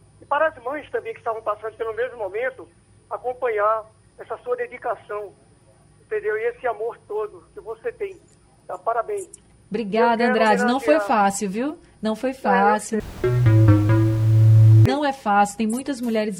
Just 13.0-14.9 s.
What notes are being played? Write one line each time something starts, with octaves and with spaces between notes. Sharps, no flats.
B2
A2
G#2
A2